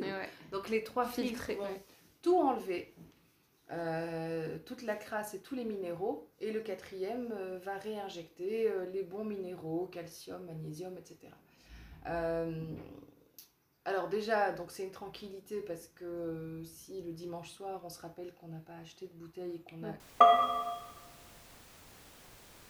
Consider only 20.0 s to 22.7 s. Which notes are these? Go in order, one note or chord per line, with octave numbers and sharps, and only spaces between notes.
F5 D6